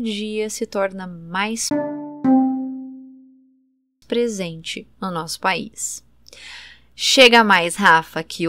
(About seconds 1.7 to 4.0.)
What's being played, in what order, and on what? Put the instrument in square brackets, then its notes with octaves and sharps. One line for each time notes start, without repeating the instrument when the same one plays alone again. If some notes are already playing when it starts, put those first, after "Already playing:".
[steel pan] D4
C4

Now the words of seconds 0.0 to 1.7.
dia se torna mais